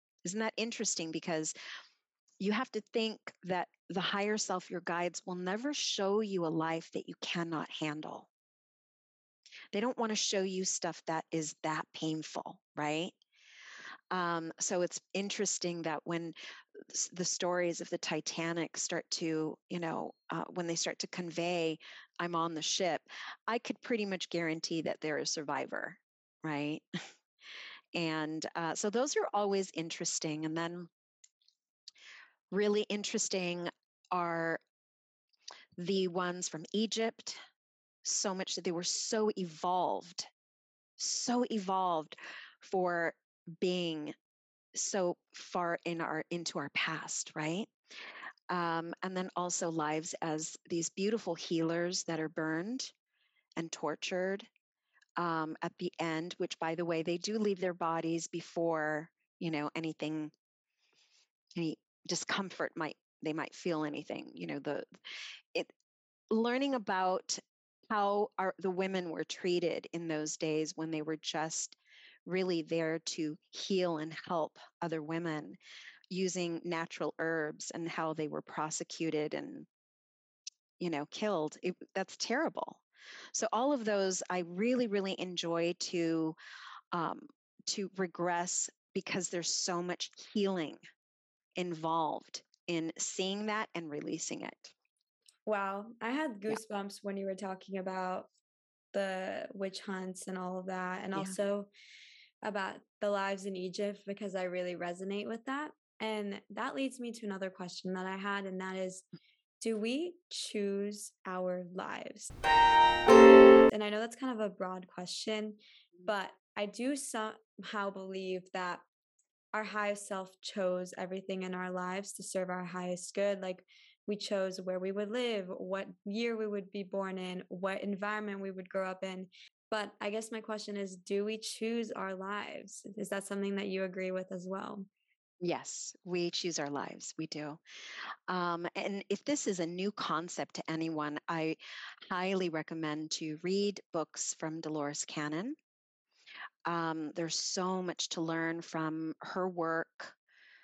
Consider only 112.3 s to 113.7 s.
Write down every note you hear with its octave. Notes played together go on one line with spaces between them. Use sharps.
A#2 D#4 G5 A#5
A#3 C#4 D#4 G4 A4 C5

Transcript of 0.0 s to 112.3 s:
Isn't that interesting? Because you have to think that the higher self, your guides, will never show you a life that you cannot handle. They don't want to show you stuff that is that painful, right? Um, so it's interesting that when the stories of the Titanic start to, you know, uh, when they start to convey, I'm on the ship, I could pretty much guarantee that they're a survivor, right? And uh, so those are always interesting. And then really interesting are the ones from Egypt, so much that they were so evolved, so evolved for being so far in our into our past, right? Um, and then also lives as these beautiful healers that are burned and tortured um, at the end, which, by the way, they do leave their bodies before you know anything, any discomfort might they might feel anything. You know the it learning about how our, the women were treated in those days when they were just really there to heal and help other women using natural herbs and how they were prosecuted and you know killed it, that's terrible so all of those I really, really enjoy to um, to regress because there's so much healing involved in seeing that and releasing it. Wow, I had goosebumps yeah. when you were talking about the witch hunts and all of that, and yeah. also about the lives in Egypt because I really resonate with that. And that leads me to another question that I had, and that is mm do we choose our lives?